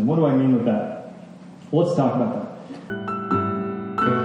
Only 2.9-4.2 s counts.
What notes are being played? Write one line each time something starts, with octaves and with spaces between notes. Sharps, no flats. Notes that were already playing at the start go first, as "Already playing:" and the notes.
Already playing: A2 G3 F#6
E6
A2 G3 E6
E6
B2 A3 F#6